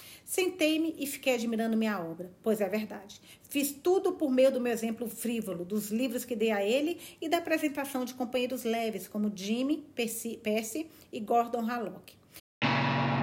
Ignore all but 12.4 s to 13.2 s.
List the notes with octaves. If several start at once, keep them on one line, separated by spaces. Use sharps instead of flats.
A#2 C#3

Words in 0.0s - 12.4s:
Sentei-me e fiquei admirando minha obra, pois é verdade. Fiz tudo por meio do meu exemplo frívolo, dos livros que dei a ele e da apresentação de companheiros leves como Jimmy, Percy, Percy e Gordon Hallock.